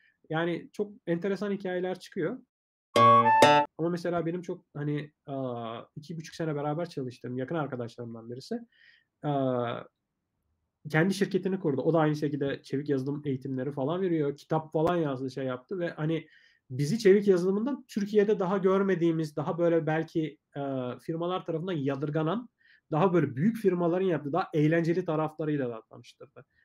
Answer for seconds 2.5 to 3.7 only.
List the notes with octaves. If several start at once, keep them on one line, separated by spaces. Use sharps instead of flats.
A#2 C#6
A5
D3